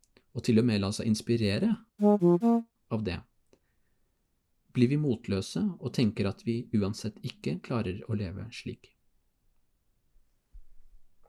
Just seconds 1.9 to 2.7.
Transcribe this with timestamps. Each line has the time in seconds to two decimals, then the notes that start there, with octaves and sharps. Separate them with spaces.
2.00 G#3
2.21 F3
2.41 A#3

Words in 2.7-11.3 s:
av det, blir vi motløse og tenker at vi uansett ikke klarer å leve slik.